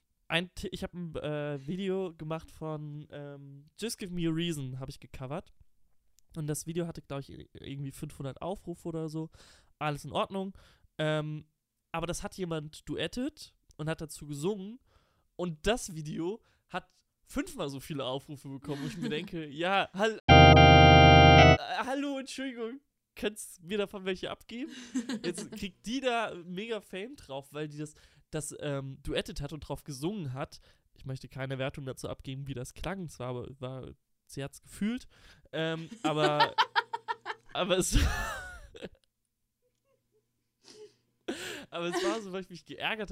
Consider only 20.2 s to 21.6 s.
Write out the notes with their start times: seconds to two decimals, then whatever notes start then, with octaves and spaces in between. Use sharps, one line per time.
20.29 E2 C3 D#3 F5 G5
20.56 F5 G5
21.38 E5 F#5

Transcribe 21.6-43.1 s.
hallo, Entschuldigung. Könntest mir davon welche abgeben? Jetzt kriegt die da mega Fame drauf, weil die das, das ähm, duettet hat und drauf gesungen hat. Ich möchte keine Wertung dazu abgeben, wie das klang. Zwar aber war, sie hat es gefühlt. Ähm, aber, aber es. aber es war so, weil ich mich geärgert